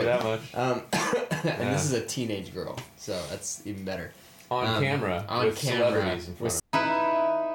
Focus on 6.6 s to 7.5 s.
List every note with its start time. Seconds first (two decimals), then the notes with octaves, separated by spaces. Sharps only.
6.73 D#4 E4 B4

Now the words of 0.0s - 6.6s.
that much. Um, and Yeah. this is a teenage girl, so that's even better. On Um, camera. on with camera celebrities in front with of her.